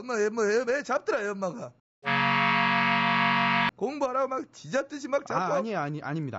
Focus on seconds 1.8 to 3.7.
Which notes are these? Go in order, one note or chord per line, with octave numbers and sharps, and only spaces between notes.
C#3 F#3 A#3